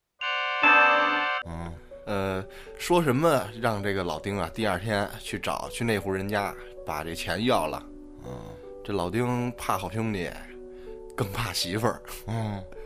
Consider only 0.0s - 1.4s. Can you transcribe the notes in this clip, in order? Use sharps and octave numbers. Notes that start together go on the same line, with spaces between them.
C5 D5 F#5 F7
C#3 B3 D4 A5 E6 G6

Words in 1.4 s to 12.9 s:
嗯，呃，说什么让这个老丁啊，第二天去找去那户人家把这钱要了。嗯这老丁怕好兄弟，更怕媳妇儿。嗯，